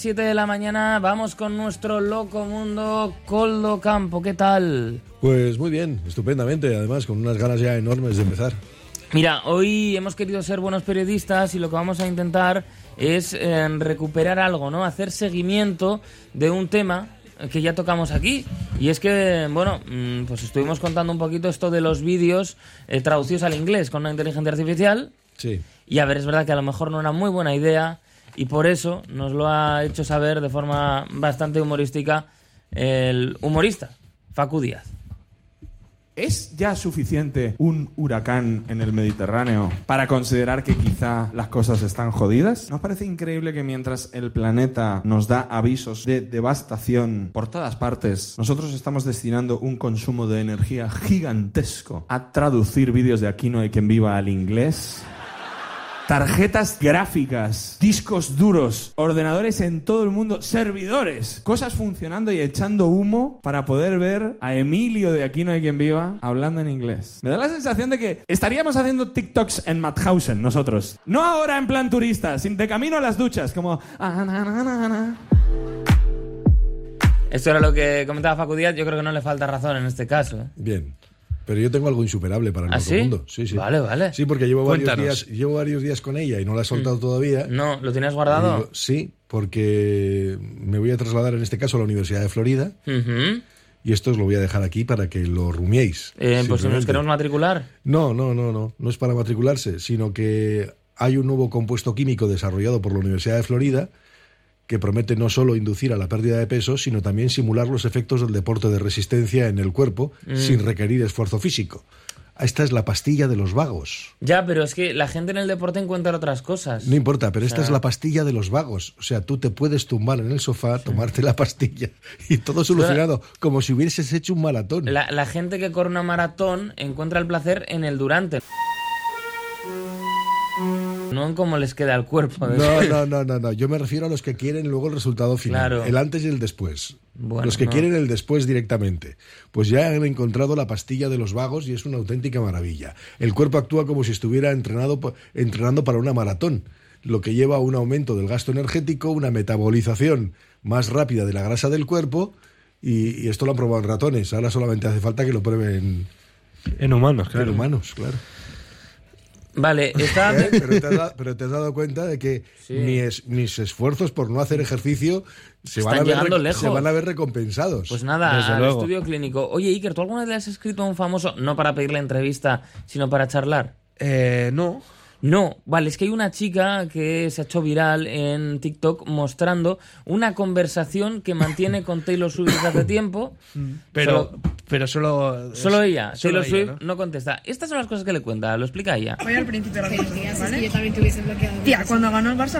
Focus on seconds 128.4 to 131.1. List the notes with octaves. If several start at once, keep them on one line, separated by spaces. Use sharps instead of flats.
A#5
A#4
F#3
B5
F#3